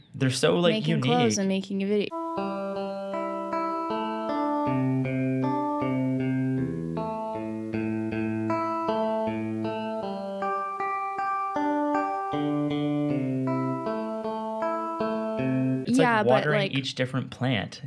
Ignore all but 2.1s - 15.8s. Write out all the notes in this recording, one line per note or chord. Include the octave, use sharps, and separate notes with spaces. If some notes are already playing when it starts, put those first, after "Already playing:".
Already playing: E4
G3
G3
E4
E4
A3
D4
C3
C3
D4
C3
C3
E2
A3
A2
A2
A2
E4
A3
A2
A3
G3
G4
G4
G4
D4
G4
D3
D3
C3
E4
A3
A3
E4
A3
C3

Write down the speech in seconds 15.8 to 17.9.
it's yeah, like but watering like, each different plant.